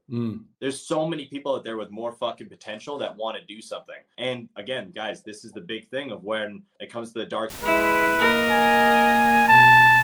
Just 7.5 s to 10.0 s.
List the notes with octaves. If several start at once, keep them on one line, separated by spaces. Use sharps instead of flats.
G#3 E4 B4
A#3 A#4 D#5
G#5
B2 A5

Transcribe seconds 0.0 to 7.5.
Mm. There's so many people out there with more fucking potential that want to do something. And again, guys, this is the big thing of when it comes to the dark